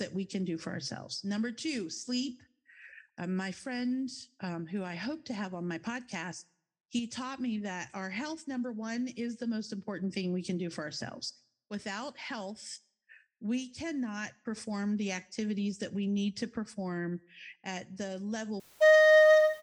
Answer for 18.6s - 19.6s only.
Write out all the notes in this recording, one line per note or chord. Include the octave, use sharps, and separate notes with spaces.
D#5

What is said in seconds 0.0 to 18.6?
that we can do for ourselves. Number two, sleep. Uh, my friend, um, who I hope to have on my podcast, he taught me that our health, number one, is the most important thing we can do for ourselves. Without health, we cannot perform the activities that we need to perform at the level